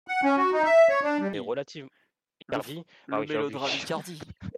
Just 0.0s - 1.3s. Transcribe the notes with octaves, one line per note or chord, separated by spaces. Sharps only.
F#5
C#4
F#4
D#4
E5
C#5
D4
G3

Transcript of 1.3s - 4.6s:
On est relativement. Icardi. Le, ah Icardi.